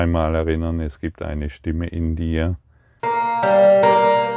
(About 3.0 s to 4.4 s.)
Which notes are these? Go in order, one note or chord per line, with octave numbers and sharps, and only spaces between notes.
A#3
G3
A#3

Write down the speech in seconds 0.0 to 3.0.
einmal erinnern, es gibt eine Stimme in dir,